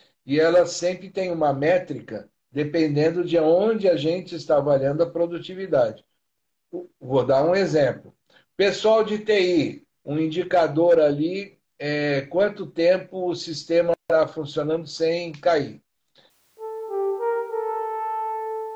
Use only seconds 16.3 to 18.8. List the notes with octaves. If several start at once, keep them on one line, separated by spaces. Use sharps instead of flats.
A4
G4
A#4
A4